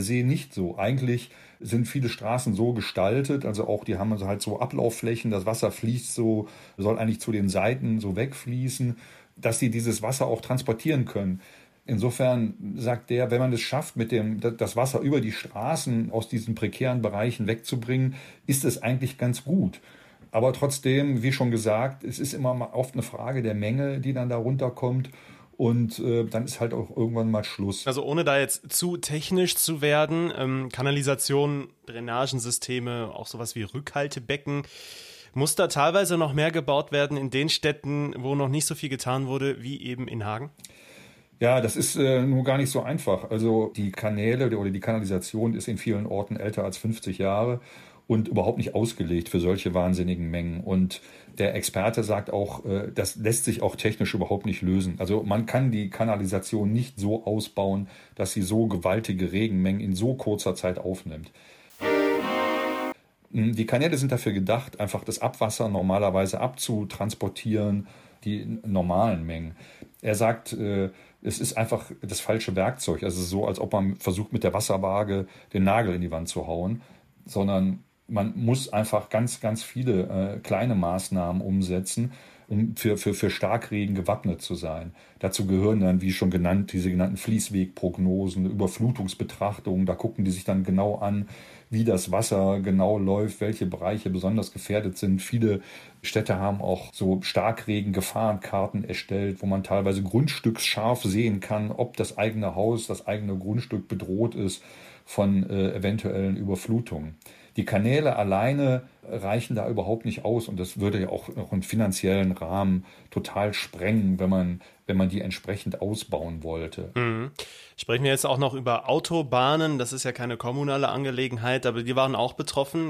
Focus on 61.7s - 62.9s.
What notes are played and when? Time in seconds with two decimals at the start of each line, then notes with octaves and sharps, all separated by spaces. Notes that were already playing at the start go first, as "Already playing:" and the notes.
61.82 D4 D#4 G4 A#4
62.20 A#3 C4 D#4 F#4